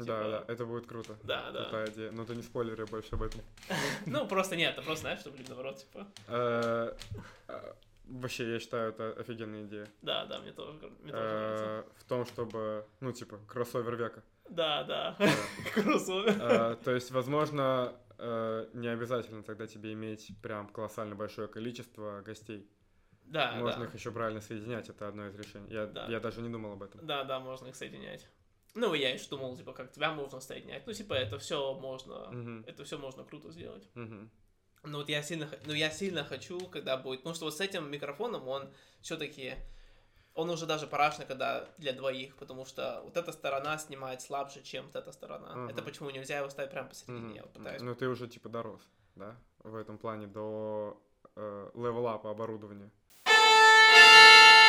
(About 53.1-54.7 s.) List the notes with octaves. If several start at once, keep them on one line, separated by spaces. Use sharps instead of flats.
A4
A4 F5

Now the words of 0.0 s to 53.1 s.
Да, типа. да, это будет круто. Да, да. Крутая идея. Ну ты не спойлери больше об этом. Ну, просто нет, это просто, знаешь, что, блин, наоборот, типа. Э, э, Вообще, я считаю, это офигенная идея. Да, да, мне тоже, мне тоже нравится. Э, В том, чтобы, ну, типа, кроссовер века. Да, да. Да. Кроссовер. Э, То есть, возможно, э, не обязательно тогда тебе иметь прям колоссально большое количество гостей. Да, Можно да. их еще правильно соединять, это одно из решений. Я, Да. я даже не думал об этом. Да, да, можно их соединять. Ну, я еще думал, типа, как тебя можно соединять. Ну, типа, это все можно, Мгм, это все можно круто сделать. мгм. Ну, вот я сильно, ну, я сильно хочу, когда будет, потому что вот с этим микрофоном он все-таки, он уже даже парашный, когда для двоих, потому что вот эта сторона снимает слабже, чем вот эта сторона. Мгм. Это почему нельзя его ставить прямо посередине, Мгм. я вот пытаюсь. Ну, ты уже, типа, дорос, да? В этом плане до левела оборудования.